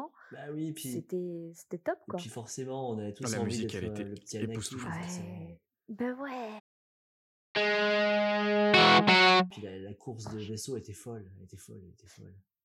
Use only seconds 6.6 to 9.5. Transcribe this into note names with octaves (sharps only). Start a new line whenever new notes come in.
G#3
E3 F#4
F#3 F#4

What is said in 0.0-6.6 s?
ans. Bah oui, puis, C'était c'était top, et quoi. puis forcément, on avait tous Ah, la envie musique, elle euh, était le petit époustouflante. Ouais. Ben ouais.